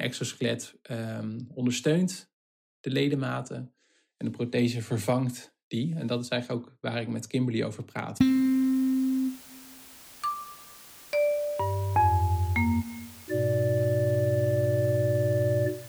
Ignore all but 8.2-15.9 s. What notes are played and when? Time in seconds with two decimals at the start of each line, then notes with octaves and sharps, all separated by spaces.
8.21 C4
10.24 D6
11.13 D5
11.59 G2
11.96 F2
12.56 A#3
13.30 G#2 B2 D5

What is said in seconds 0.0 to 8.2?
exoskelet um, ondersteunt de ledematen en de prothese vervangt die. En dat is eigenlijk ook waar ik met Kimberly over praat.